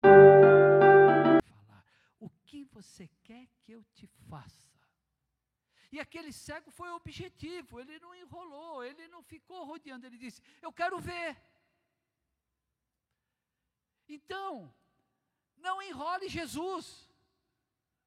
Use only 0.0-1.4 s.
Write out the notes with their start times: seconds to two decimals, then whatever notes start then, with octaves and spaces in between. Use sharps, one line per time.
0.03 G2 D3 G4
0.43 F4
0.81 G4
1.08 E4
1.25 E4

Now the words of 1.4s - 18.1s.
falar: O que você quer que eu te faça? E aquele cego foi objetivo, ele não enrolou, ele não ficou rodeando, ele disse: Eu quero ver. Então, não enrole Jesus.